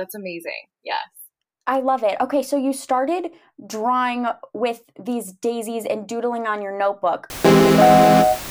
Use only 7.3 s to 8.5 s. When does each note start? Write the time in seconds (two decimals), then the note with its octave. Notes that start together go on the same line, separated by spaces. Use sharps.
7.45 E3 G#3 C4 G4
7.78 D#5 F#5